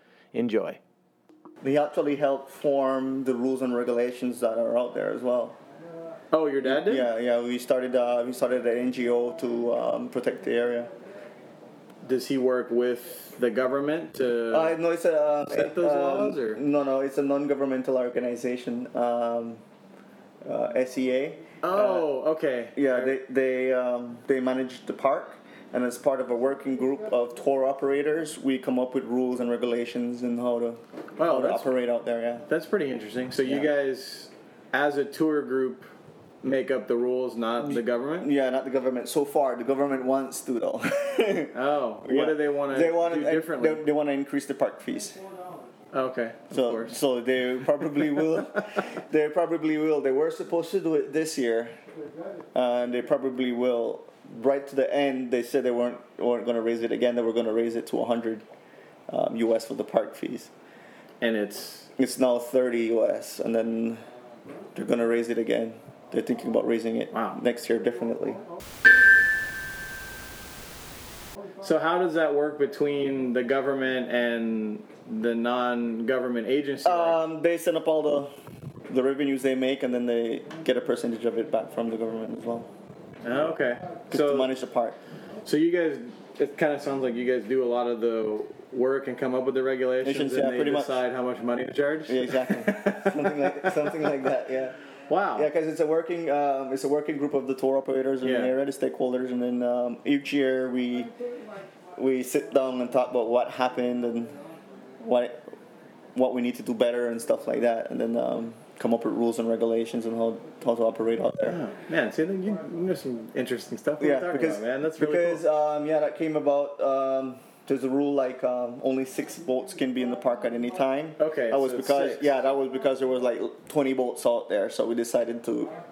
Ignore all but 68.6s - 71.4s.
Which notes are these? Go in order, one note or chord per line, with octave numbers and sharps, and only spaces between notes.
G6 A6